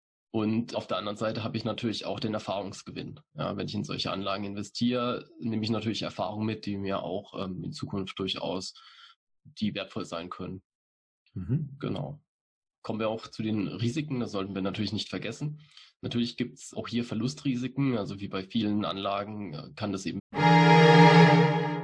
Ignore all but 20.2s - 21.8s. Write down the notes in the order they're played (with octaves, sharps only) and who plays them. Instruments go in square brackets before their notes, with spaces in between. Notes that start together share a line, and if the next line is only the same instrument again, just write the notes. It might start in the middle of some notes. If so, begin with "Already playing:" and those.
[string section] D3 E3 G#4 A#4